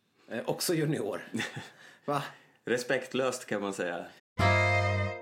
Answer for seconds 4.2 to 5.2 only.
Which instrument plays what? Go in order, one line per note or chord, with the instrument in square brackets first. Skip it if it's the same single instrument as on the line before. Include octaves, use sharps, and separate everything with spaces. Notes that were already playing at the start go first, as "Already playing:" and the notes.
[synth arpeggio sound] G2 [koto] A#3 E4 F4 [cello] C5 D#5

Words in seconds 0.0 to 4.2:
Också junior. Va? Respektlöst kan man säga.